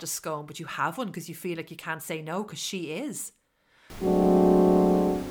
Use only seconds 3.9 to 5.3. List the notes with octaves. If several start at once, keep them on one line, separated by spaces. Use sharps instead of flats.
F#3 G#3 A3 C4 D4 F#4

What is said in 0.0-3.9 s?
a scone, but you have one because you feel like you can't say no because she is?